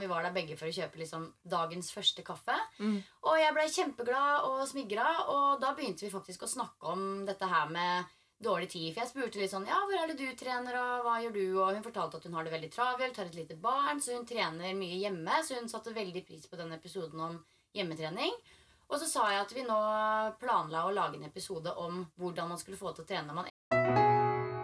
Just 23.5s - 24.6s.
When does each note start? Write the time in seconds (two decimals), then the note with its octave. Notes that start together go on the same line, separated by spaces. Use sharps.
23.71 B2 E5
23.85 B2 F#4
23.96 G#4